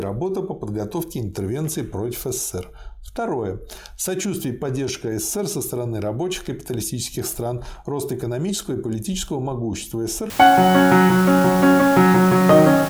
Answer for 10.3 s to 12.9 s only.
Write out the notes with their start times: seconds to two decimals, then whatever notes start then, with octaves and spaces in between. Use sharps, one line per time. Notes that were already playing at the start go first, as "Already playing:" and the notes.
10.39 C#4 F#5
10.57 F#3
10.74 C#4
10.91 F#3
11.10 F#3
11.27 C#4
11.44 F#3
11.62 C#4
11.80 C#4
11.96 F#3
12.14 F#3
12.31 F#3
12.49 D#3 D#5
12.66 C#4